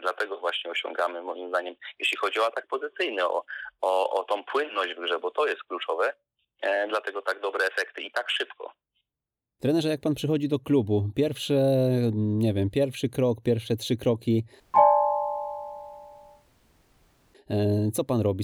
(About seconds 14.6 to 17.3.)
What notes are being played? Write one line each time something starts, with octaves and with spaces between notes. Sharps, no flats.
D5 E5 G#5 A5 C6